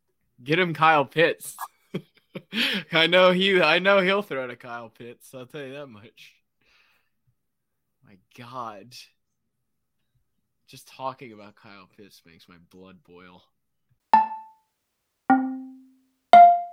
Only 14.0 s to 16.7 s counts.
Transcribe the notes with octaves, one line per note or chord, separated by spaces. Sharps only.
A5
C4
F5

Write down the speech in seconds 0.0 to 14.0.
Get him Kyle Pitts. I know he I know he'll throw to Kyle Pitts, I'll tell you that much. My God. Just talking about Kyle Pitts makes my blood boil.